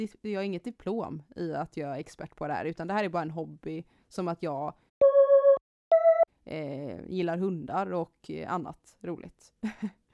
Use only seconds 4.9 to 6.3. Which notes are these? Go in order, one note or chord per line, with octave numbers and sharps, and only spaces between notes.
C#5
E5